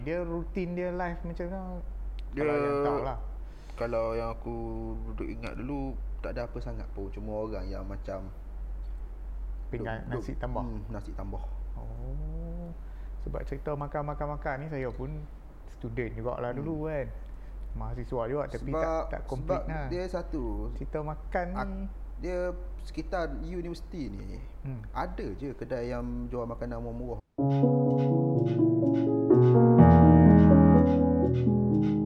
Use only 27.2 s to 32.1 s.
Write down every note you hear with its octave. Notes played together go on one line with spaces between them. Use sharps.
C#3
B3
C#3
E3
A#2
E4
C#4
G#4
B2
A#3
E2
D#4
G#3
C#4
B3
B3
B2
G#3
D#3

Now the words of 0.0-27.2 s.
Dia rutin dia live macam mana? Dia Kalau yang tahu lah. Kalau yang aku duduk ingat dulu Tak ada apa sangat pun Cuma orang yang macam Pinggan nasi duk- tambah. hmm, Nasi tambah Oh. Sebab cerita makan-makan-makan ni saya pun student jugalah hmm. dulu kan. Mahasiswa juga tapi sebab, tak tak complete sebab lah. dia satu cerita makan ni. ak- Dia sekitar universiti ni Hmm. Ada je kedai yang jual makanan murah-murah